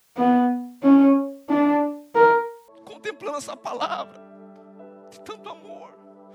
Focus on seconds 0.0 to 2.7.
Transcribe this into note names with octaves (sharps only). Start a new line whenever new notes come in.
B3
C#4
D4
A#4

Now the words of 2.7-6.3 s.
contemplando essa palavra, de tanto amor.